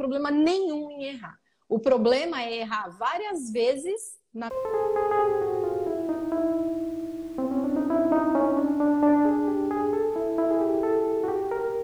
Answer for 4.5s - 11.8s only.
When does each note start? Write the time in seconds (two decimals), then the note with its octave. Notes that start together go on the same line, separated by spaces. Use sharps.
4.51 C5
4.65 A4
4.74 G#4
4.96 G#4
5.11 G#4
5.19 G4
5.41 F#4
5.64 F4
5.87 E4
6.09 D#4
6.32 E4
7.38 C4
7.51 C#4
7.64 D4
7.77 D#4
7.90 E4
8.12 D#4
8.35 C#4
8.57 D4
8.80 D4
9.03 D4
9.25 G#4
9.48 G4
9.71 G#4
9.93 A4
10.16 E4
10.38 E4
10.51 G#4
10.61 G4
10.83 A4
11.24 F#4
11.28 G4
11.51 A#4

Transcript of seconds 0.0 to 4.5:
problema nenhum em errar. O problema é errar várias vezes na